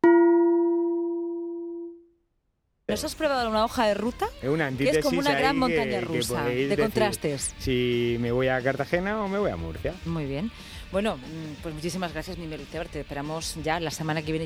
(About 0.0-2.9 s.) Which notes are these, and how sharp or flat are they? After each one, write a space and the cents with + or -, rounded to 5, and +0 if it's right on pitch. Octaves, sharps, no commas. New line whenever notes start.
F4 -45 B5 -45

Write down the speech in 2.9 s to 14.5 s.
¿nos has probado una hoja de ruta? Una Que antítesis es como una gran montaña que- que rusa podéis de decir contrastes. Si me voy a Cartagena o me voy a Murcia. Muy bien. Bueno, mm, pues muchísimas gracias, Tebar. Te esperamos ya la semana que viene.